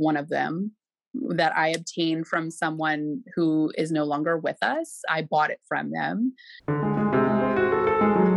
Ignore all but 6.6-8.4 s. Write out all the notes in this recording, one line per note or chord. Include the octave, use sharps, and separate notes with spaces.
D3
G#3
G#3
C3
G#3
C4
F#4
A4
A4
G#3
F#3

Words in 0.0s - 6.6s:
one of them that I obtained from someone who is no longer with us. I bought it from them.